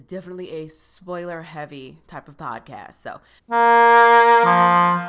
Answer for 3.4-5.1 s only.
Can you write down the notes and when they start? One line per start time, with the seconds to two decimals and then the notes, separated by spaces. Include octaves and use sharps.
3.51 A#3
4.45 F3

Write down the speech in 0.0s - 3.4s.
definitely a spoiler heavy type of podcast. So,